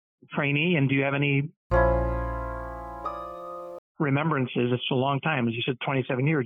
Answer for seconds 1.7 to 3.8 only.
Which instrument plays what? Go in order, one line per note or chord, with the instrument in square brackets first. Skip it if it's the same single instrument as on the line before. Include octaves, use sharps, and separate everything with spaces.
[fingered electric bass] A#1 [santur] F3 C#4 E4
[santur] D5 D#6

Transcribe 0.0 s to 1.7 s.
trainee? And do you have any